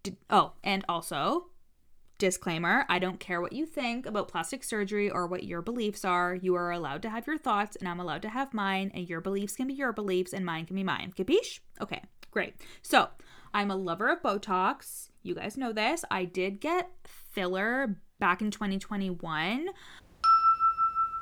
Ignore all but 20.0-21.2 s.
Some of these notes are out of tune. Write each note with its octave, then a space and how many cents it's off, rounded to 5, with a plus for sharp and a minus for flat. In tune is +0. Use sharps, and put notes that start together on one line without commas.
E6 +15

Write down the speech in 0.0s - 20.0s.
oh, and also, Disclaimer I don't care what you think about plastic surgery or what your beliefs are. You are allowed to have your thoughts, and I'm allowed to have mine, and your beliefs can be your beliefs, and mine can be mine. Capiche? Okay, great. So, I'm a lover of Botox. You guys know this. I did get filler back in 2021,